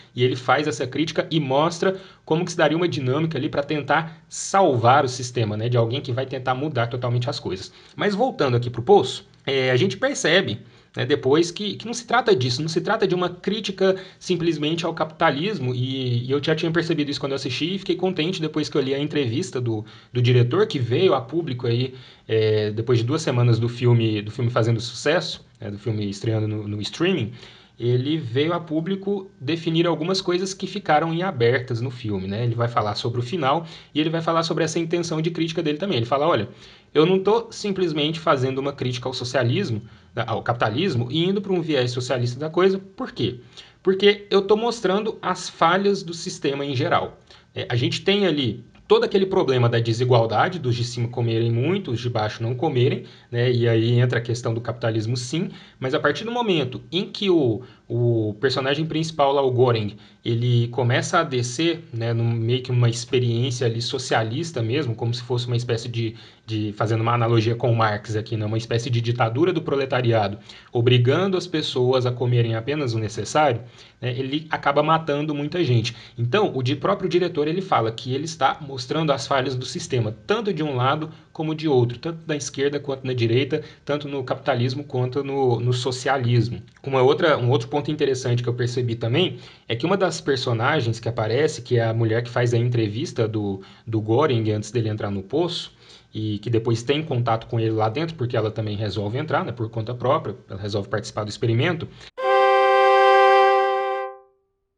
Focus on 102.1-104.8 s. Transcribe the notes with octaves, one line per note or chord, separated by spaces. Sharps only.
G4 C5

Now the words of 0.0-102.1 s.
E ele faz essa crítica e mostra como que se daria uma dinâmica ali para tentar salvar o sistema, né? De alguém que vai tentar mudar totalmente as coisas. Mas voltando aqui para o Poço, é, a gente percebe né, depois que, que não se trata disso, não se trata de uma crítica simplesmente ao capitalismo, e, e, eu já tinha percebido isso quando eu assisti e fiquei contente depois que eu li a entrevista do, do diretor, que veio a público aí, é, depois de duas semanas do filme, do filme fazendo sucesso, né, do filme estreando no, no streaming, ele veio a público definir algumas coisas que ficaram em abertas no filme, né? Ele vai falar sobre o final e ele vai falar sobre essa intenção de crítica dele também. Ele fala, olha, eu não estou simplesmente fazendo uma crítica ao socialismo, ao capitalismo e indo para um viés socialista da coisa. Por quê? Porque eu estou mostrando as falhas do sistema em geral. É, a gente tem ali todo aquele problema da desigualdade, dos de cima comerem muito, os de baixo não comerem, né? E aí entra a questão do capitalismo sim, mas a partir do momento em que o, o personagem principal lá, o Goring, ele começa a descer, né, num, meio que uma experiência ali socialista mesmo, como se fosse uma espécie de, de fazendo uma analogia com Marx aqui, né, uma espécie de ditadura do proletariado, obrigando as pessoas a comerem apenas o necessário, né, ele acaba matando muita gente. Então, o de, próprio diretor ele fala que ele está mostrando as falhas do sistema, tanto de um lado como de outro, tanto da esquerda quanto na direita, tanto no capitalismo quanto no, no socialismo. Uma outra, um outro ponto interessante que eu percebi também é que uma das personagens que aparece, que é a mulher que faz a entrevista do, do Goring antes dele entrar no poço, e que depois tem contato com ele lá dentro, porque ela também resolve entrar, né, por conta própria, ela resolve participar do experimento,